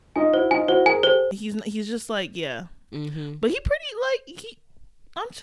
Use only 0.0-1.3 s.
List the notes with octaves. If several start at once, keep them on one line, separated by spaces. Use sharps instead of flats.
D#4 F4 G#5
E4 F#4 C5
D#4 F4 G#5
E4 F#4 C5
G#4 A#4 G#5
G4 A4 C5